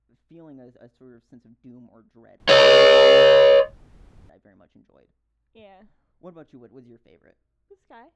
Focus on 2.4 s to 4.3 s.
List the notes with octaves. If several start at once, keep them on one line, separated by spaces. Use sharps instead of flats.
C#5 D#5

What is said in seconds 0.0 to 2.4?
feeling a, a sort of sense of doom or dread.